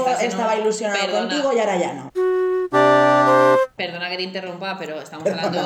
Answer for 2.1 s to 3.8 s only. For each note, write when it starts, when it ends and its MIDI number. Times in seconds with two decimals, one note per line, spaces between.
2.16 2.65 66
2.73 3.54 48
2.73 3.54 62
2.73 3.54 67
2.73 3.21 74
3.26 3.63 72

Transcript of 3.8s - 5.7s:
Perdona que te interrumpa, pero estamos hablando.